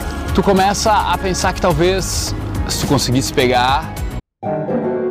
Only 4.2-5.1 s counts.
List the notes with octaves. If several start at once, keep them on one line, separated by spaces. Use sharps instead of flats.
D3 D#3 G3 F#5 G5
E3 A#3 B3 D4 G4 C5
A3 A#3 F#4 C5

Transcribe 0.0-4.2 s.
tu começa a pensar que talvez se tu conseguisse pegar